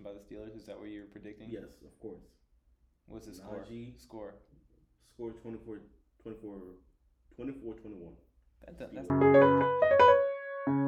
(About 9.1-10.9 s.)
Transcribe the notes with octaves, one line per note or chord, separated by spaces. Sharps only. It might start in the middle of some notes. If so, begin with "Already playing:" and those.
Already playing: F#2 C#3
G#4
C#5
B4
B4
D#5
C#5
B4
C#5
C#3